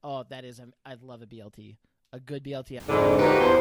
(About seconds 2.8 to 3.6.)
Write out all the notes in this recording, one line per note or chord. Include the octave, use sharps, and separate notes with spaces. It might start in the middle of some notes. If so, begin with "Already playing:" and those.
F2 G#2 D3
F3 A#3 D#4 F#4 G4 B4
E2 C5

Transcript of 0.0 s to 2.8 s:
Oh, that is I love a BLT, a good BLT.